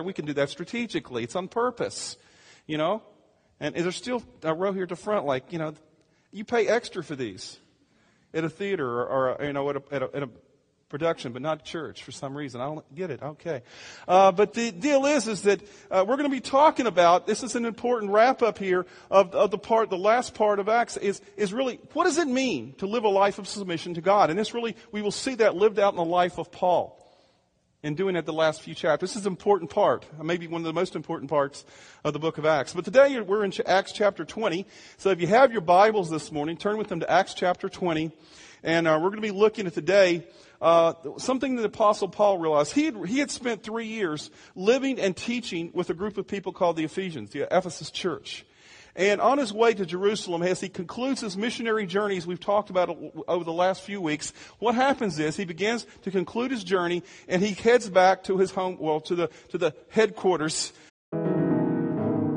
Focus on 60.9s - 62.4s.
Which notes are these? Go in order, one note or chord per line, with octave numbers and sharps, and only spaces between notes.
E3 G#3
D#3 F#3
C#3 E3
B2 D#3
D#3
A2 C#3
B2 D#3
A2 C#3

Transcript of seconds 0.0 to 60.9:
We can do that strategically. It's on purpose, you know? And there's still a row here at the front, like, you know, you pay extra for these at a theater or, or you know, at a, at a, at a production, but not church for some reason. I don't get it. Okay. Uh, but the deal is, is that uh, we're going to be talking about, this is an important wrap up here of, of the part, the last part of Acts is, is really, what does it mean to live a life of submission to God? And this really, we will see that lived out in the life of Paul. In doing it the last few chapters. This is an important part, maybe one of the most important parts of the book of Acts. But today we're in Acts chapter 20. So if you have your Bibles this morning, turn with them to Acts chapter 20. And uh, we're going to be looking at today uh, something that Apostle Paul realized. He had, he had spent three years living and teaching with a group of people called the Ephesians, the Ephesus church. And on his way to Jerusalem, as he concludes his missionary journeys we've talked about over the last few weeks, what happens is he begins to conclude his journey and he heads back to his home, well, to the, to the headquarters